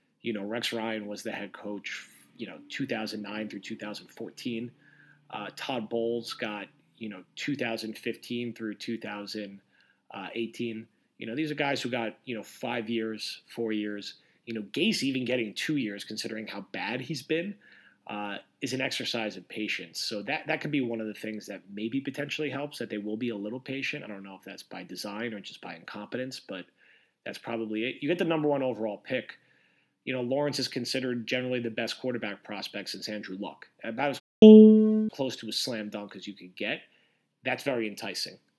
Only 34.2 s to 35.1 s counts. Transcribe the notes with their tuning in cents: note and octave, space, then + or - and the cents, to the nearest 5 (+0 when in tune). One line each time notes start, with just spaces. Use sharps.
A3 -30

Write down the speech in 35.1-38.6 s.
close to a slam dunk as you could get. That's very enticing